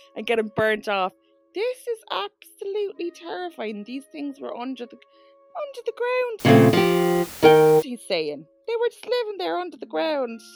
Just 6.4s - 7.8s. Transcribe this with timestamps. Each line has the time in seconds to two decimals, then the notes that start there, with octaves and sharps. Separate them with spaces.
6.45 A#2 C#3 F3 G3 A3 C4
6.73 F3 G4
7.43 D#3 A#4 G5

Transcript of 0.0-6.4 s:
and get them burnt off. This is absolutely terrifying. These things were under the under the ground.